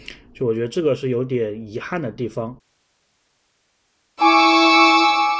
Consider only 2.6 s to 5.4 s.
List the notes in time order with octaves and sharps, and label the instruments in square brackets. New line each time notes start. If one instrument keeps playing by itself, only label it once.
[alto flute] E4 [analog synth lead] G#5 [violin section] C#6 D6 E6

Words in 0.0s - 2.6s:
就我觉得这个是有点遗憾的地方。